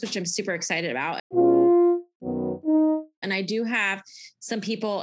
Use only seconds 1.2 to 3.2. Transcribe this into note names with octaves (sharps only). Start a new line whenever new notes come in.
B2 G#3 C#4 F4
F#2 D#3 F#3 B3
D#4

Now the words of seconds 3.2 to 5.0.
And I do have some people